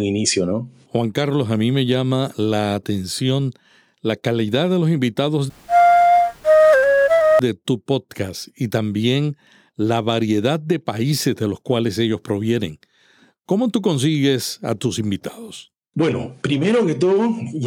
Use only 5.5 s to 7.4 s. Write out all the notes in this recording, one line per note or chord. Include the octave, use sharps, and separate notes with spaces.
F5
D#5
C5
C#5
E5
D#5